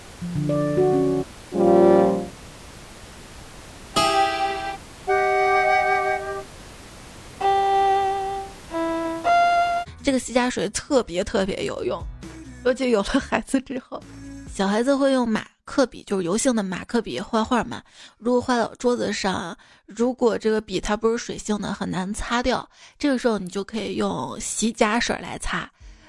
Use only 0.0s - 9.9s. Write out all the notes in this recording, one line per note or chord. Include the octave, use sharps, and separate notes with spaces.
F3
D3
D5
F#4
C#4
A#2 F3 G3 C#4 F4
E4 G4 G#4
G4 D#5 F#5
G4
E4
F5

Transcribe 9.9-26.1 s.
这个洗甲水特别特别有用，尤其有了孩子之后，小孩子会用马克笔，就是油性的马克笔画画嘛。如果画到桌子上，如果这个笔它不是水性的，很难擦掉。这个时候你就可以用洗甲水来擦。